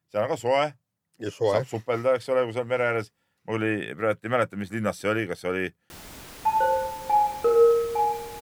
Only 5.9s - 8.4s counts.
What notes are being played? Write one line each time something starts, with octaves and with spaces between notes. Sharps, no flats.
A5
C5
G#5
A#4
G#5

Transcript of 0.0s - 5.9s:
seal on ka soe, ja soe saab supelda, eks ole, kui seal mere ääres. ei, praegu ei mäleta, mis linnas see oli, kas see oli,